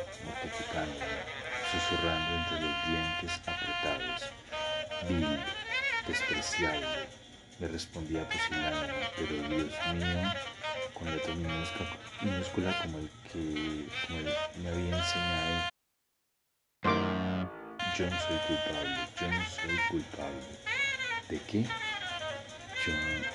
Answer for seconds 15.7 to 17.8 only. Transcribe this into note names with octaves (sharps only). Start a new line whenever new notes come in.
A1 F#2 D#3 C5 D6